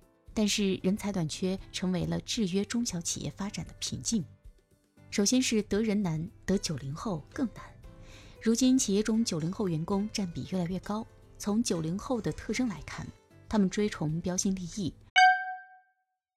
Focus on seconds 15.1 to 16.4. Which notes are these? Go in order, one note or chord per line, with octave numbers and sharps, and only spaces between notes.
F#5 G6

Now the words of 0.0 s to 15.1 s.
但是人才短缺成为了制约中小企业发展的瓶颈。首先是得人难，得九零后更难。如今企业中九零后员工占比越来越高。从九零后的特征来看，他们追崇标新立异，